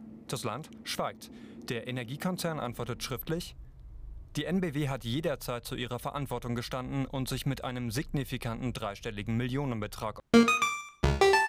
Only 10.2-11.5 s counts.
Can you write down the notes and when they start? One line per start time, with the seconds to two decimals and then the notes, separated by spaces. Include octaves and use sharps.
10.34 A#3
10.48 D#6
10.62 D6
11.03 C#2
11.21 G4
11.33 A5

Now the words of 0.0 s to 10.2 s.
Das Land schweigt. Der Energiekonzern antwortet schriftlich, die NBW hat jederzeit zu ihrer Verantwortung gestanden und sich mit einem signifikanten dreistelligen Millionenbetrag